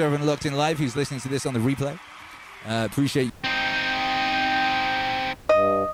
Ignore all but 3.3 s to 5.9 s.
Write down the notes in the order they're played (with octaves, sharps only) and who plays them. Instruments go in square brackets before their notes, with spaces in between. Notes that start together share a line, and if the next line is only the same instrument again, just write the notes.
[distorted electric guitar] C4 D#4 [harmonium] G5
[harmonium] G2 [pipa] D#5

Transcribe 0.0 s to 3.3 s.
everyone locked in live who's listening to this on the replay. Uh, appreciate